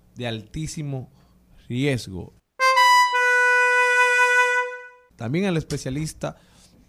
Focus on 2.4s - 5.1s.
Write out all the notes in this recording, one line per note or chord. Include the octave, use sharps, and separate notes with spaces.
C5
B5
B4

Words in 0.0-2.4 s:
de altísimo riesgo.